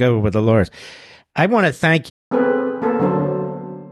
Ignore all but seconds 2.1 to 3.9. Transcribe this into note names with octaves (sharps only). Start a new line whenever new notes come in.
B3 C4 G#4 A4 B4
A#3 B3 A4 A#4
D3 F#3 D4 C5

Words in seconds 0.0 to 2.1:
over with the Lords. I want to thank